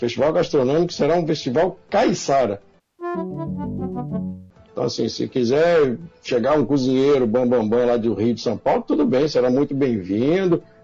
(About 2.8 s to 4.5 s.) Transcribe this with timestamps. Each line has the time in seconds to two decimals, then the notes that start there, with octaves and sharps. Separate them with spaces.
3.02 F4
3.14 F#3 E4
3.30 D3
3.36 E4
3.47 F#2
3.57 D4
3.63 G1
3.78 F#3 C4
3.95 D3 B3
4.11 F#2 A3